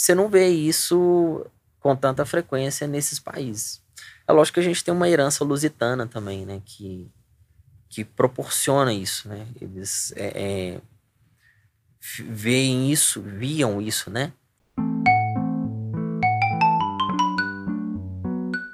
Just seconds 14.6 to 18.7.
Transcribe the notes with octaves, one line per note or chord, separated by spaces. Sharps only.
E3 A3 C4
A2 F#5
E3 A3 C4
A2
E3 A3
A2 F#5
G5
E3 A3
A5
G2 B5
C6
F#3 A3 D4
B5
G2 F#6
F#3 A3 D4
F#2
F#3 B3
F#6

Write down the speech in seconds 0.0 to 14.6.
você não vê isso com tanta frequência nesses países. É lógico que a gente tem uma herança lusitana também, né? Que, que proporciona isso, né? Eles é, veem isso, viam isso, né?